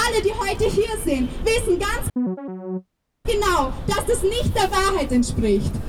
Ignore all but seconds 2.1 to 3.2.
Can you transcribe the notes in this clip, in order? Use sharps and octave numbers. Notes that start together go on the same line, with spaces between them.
B3
F#3
C#4
F#3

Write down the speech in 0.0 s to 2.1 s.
alle, die heute hier sind, wissen ganz